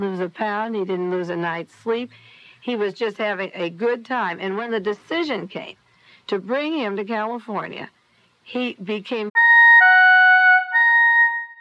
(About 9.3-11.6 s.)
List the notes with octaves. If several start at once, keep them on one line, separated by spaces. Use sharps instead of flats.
A#5
F#5
A#5